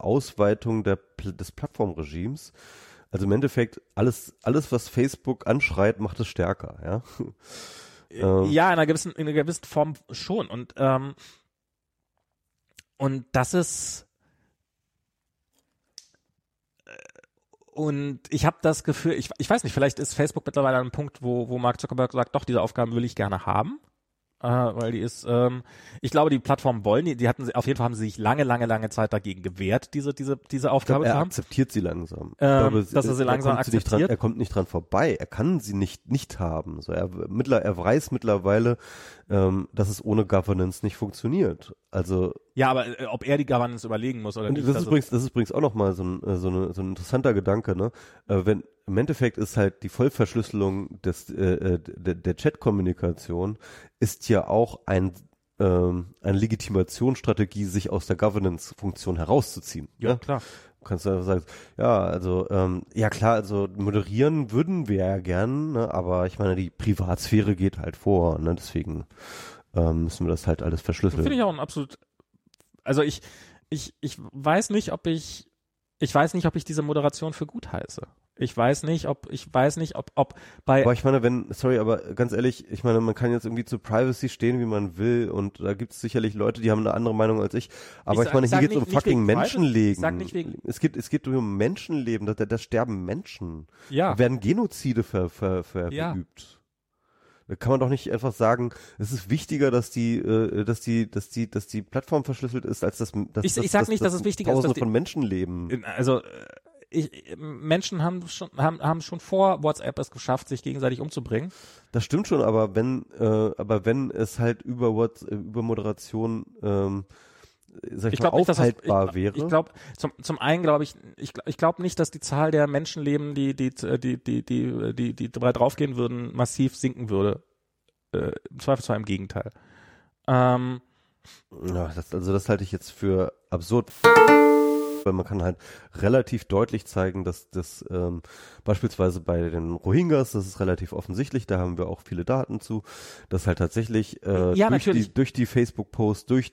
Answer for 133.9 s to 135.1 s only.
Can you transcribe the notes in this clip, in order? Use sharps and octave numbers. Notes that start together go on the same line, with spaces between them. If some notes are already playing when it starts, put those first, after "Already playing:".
A#3
A4
D4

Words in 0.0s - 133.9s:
Ausweitung der, des Plattformregimes. Also im Endeffekt alles, alles, was Facebook anschreit, macht es stärker. Ja. Ähm, Ja, in einer gewissen, in einer gewissen Form schon. Und, ähm, und das ist und ich habe das Gefühl, ich, ich weiß nicht, vielleicht ist Facebook mittlerweile an einem Punkt, wo, wo Mark Zuckerberg sagt, doch, diese Aufgaben will ich gerne haben. Äh, weil die ist, ähm, ich glaube, die Plattformen wollen, die, die hatten sie, auf jeden Fall haben sie sich lange, lange, lange Zeit dagegen gewehrt, diese, diese, diese Aufgabe glaube, er zu haben. akzeptiert sie langsam. Ähm, glaube, dass er sie langsam kommt nicht dran, akzeptiert? er kommt nicht dran vorbei. Er kann sie nicht nicht haben. So, er, mittler, er weiß mittlerweile, ähm, dass es ohne Governance nicht funktioniert. Also Ja, aber äh, ob er die Governance überlegen muss oder und nicht. das ist übrigens, das ist übrigens auch nochmal so ein, äh, so, eine, so ein interessanter Gedanke, ne? Äh, wenn im Endeffekt ist halt die Vollverschlüsselung des, äh, äh, der, der Chat-Kommunikation ist ja auch ein ähm, eine Legitimationsstrategie, sich aus der Governance-Funktion herauszuziehen. ja, ne? klar. Du kannst einfach sagen, ja, also, ähm, ja klar, also moderieren würden wir ja gern, ne, aber ich meine, die Privatsphäre geht halt vor, ne, deswegen ähm, müssen wir das halt alles verschlüsseln. Finde ich auch ein absolut. Also ich, ich, ich weiß nicht, ob ich, ich weiß nicht, ob ich diese Moderation für gut heiße. Ich weiß nicht, ob, ich weiß nicht, ob, ob bei, Aber ich meine, wenn, sorry, aber ganz ehrlich, ich meine, man kann jetzt irgendwie zu Privacy stehen, wie man will, und da gibt es sicherlich Leute, die haben eine andere Meinung als ich. Aber Ich ich, meine, hier geht es um fucking Menschenleben. ich sag nicht wegen- es geht, es geht um Menschenleben, da, da, da sterben Menschen. ja, Da werden Genozide ver, ver, ver, Ja. verübt. Kann man doch nicht einfach sagen, es ist wichtiger, dass die, äh, dass die, dass die, dass die Plattform verschlüsselt ist, als dass, dass Ich- ich sag nicht, dass es wichtiger ist, dass Tausende die- von Menschenleben. in- also, äh, ich, Menschen haben schon, haben, haben schon vor WhatsApp es geschafft, sich gegenseitig umzubringen. Das stimmt schon, aber wenn, äh, aber wenn es halt über What, äh, über Moderation, ähm, sag ich, Ich mal, glaube nicht, dass das, ich, aufhaltbar wäre. ich glaube, zum, zum einen glaube ich, ich, ich glaube nicht, dass die Zahl der Menschenleben, die, die, die, die, die, die, die dabei draufgehen würden, massiv sinken würde. Äh, Im Zweifelsfall im Gegenteil. Ähm, Ja, das, also das halte ich jetzt für absurd,